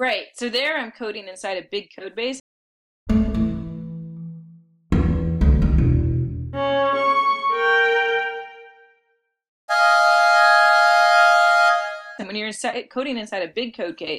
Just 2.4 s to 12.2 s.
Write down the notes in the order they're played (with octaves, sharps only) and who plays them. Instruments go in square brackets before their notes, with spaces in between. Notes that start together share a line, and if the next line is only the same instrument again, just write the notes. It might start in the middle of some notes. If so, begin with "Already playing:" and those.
[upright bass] A3
E3
E2
D2
D#3
E1
[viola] C#4
C#6
A#4 G5
[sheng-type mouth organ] D#5 F5 G#5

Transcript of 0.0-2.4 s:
Right. So there I'm coding inside a big code base.